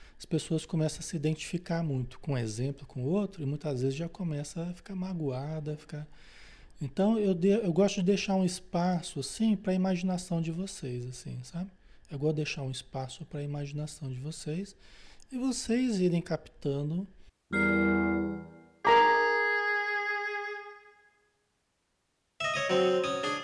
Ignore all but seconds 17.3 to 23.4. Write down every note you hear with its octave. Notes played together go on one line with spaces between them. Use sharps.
E2 G3 A#4 D5 F6 C7
G#4 A#4 A#5 D6
D#5 E5
C#5 D#5 D#6
F#3 C4
C#4 D#6
D4 G#4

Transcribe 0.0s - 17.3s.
as pessoas começam a se identificar muito com um exemplo, com outro, e muitas vezes já começa a ficar magoada, a ficar. Então eu, de, eu gosto de deixar um espaço assim para a imaginação de vocês, assim, sabe? Eu gosto de deixar um espaço para a imaginação de vocês e vocês irem captando